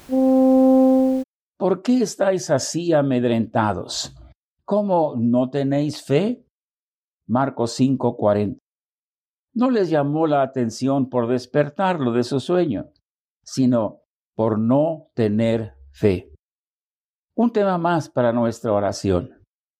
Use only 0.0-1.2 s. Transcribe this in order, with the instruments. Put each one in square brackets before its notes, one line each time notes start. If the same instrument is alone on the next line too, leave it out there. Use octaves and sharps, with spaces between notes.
[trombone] C4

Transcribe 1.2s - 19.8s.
¿Por qué estáis así amedrentados? ¿Cómo no tenéis fe? Marcos 5:40. No les llamó la atención por despertarlo de su sueño, sino por no tener fe. Un tema más para nuestra oración.